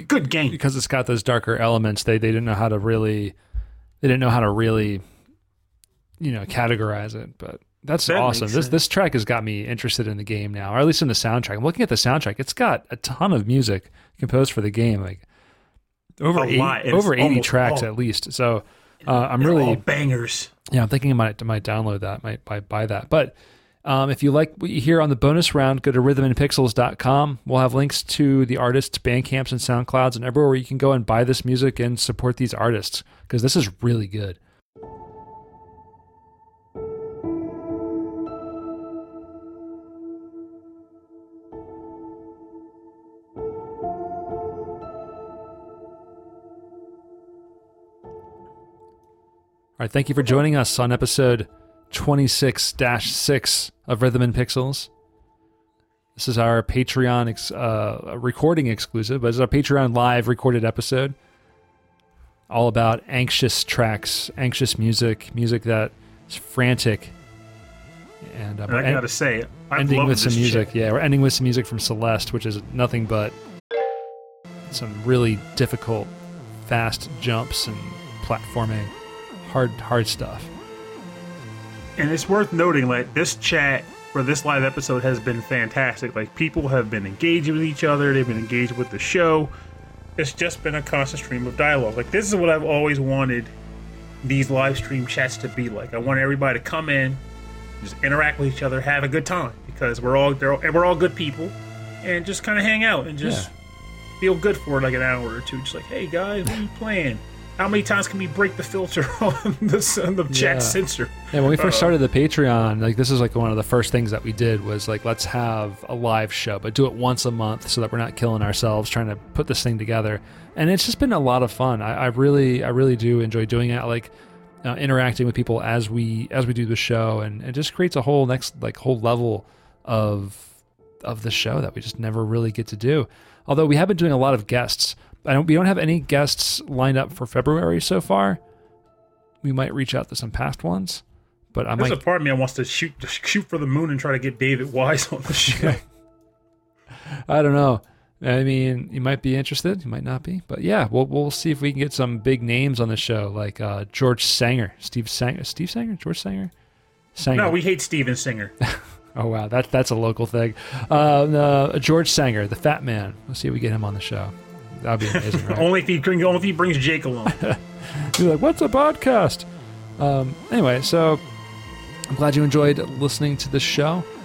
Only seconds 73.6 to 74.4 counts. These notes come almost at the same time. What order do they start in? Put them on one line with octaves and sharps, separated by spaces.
A#4 D5 G5 C5